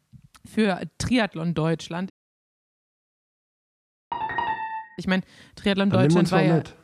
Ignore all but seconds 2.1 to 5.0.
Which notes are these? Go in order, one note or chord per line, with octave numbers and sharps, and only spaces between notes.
A#5
A5
A#6
A#5
A5